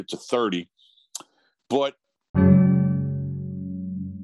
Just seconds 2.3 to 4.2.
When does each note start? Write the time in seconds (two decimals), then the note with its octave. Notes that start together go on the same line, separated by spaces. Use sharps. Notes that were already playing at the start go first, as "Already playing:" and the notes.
2.35 F#2 C#3 F#3 G#3 C#4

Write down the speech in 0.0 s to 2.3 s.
it to 30. But